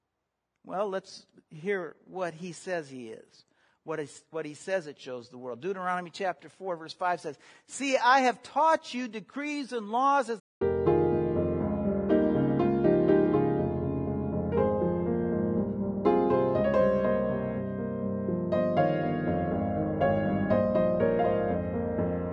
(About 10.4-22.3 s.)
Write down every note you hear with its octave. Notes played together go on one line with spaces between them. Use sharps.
F1 G4 A#4
D#3 F4 G#4
F1
F2
C#2
G3
A#3 D#4 G4
C#3
C#2 F4
F3 D#4 G4
G#3 D#4 G4
G4
C#3 F4 G#4
F1
C#3
G#3
F2
A#4
G#1 G#4 C5
F3
A#3
G#2
C2
G3
C4 F4 G#4
C3 G#4 C5
C#2 D#5
C#5
C5 D#5
G3
A#3 C5 D#5
C3
G2
A#3
G2
F3
G1 C5 D#5
D#3 C#5 F5
G1
F2
G#1
D#3
G#1 C#5 F5
G2
A#1 C5 D#5
F3 C5 D#5
A#1 A#4 C#5
F5
G#2 C5 D#5
F2
A#3
F2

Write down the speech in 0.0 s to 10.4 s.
well, let's hear what he says he is. What, is, what he says it shows the world. Deuteronomy chapter 4 verse 5 says, See, I have taught you decrees and laws as